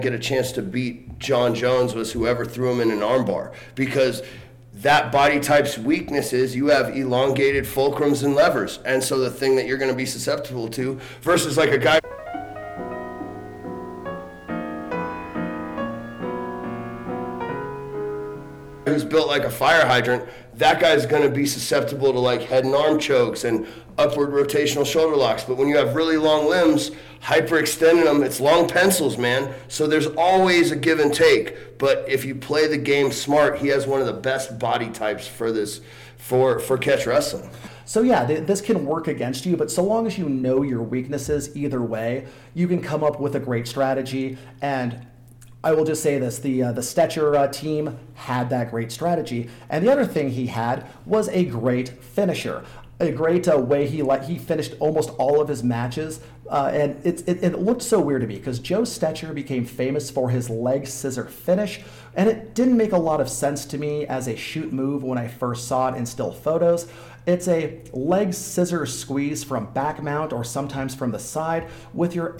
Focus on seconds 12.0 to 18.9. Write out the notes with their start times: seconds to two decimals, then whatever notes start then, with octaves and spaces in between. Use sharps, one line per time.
12.04 B4
12.11 C#5
12.18 D#5
12.26 F5
12.34 G#2 F#5
12.56 D#5
12.62 F5
12.77 F#3 B3 F4
12.91 D#5
13.20 G#2
13.63 F#3 B3 F4
14.05 F2 C#5
14.48 F3 A#3 D#4
14.91 F2 B4
15.35 F3 A#3 D#4
15.78 A#2 C#5
16.20 F#3 B3 F4
16.64 A#2
17.06 F#3 B3 F4
17.40 A#4
17.49 C#3 B4
17.92 G#3 D#4
18.35 C#3